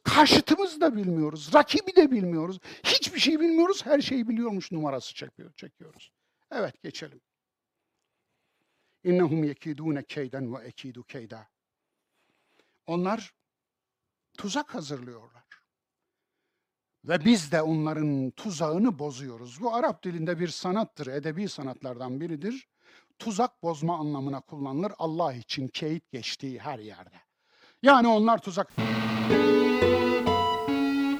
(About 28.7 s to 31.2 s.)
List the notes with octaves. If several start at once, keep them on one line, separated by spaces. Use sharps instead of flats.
A#2 A3
B3 D4 G#4 A4
F4 A4 B4
A4 F5 B5
C#4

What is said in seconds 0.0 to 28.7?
karşıtımızı da bilmiyoruz, rakibi de bilmiyoruz. Hiçbir şey bilmiyoruz, her şeyi biliyormuş numarası çekiyor, çekiyoruz. Evet, geçelim. İnnehum yekidune keyden ve ekidu keyda. Onlar tuzak hazırlıyorlar. Ve biz de onların tuzağını bozuyoruz. Bu Arap dilinde bir sanattır, edebi sanatlardan biridir tuzak bozma anlamına kullanılır. Allah için keyif geçtiği her yerde. Yani onlar tuzak